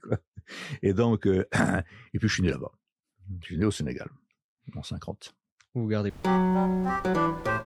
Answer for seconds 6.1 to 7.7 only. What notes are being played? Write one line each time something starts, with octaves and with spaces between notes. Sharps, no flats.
F#3 C4 G4
G3
C4 G4
F#3
E3 D4
A2 G4 C5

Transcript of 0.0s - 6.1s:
quoi. Et donc, euh, et puis je suis né là-bas. Je suis né au Sénégal, en 50. Vous gardez